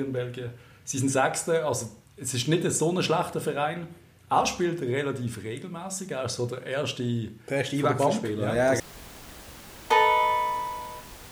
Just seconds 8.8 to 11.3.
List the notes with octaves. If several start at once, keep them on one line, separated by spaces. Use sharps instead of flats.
A4 B4 D#5 A#5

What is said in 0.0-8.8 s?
in Belgien. Sie sind Sechste, also es ist nicht so ein schlechter Verein. Er spielt relativ regelmäßig. Er ist so der erste, Der erste. Einwechselspieler, ja, das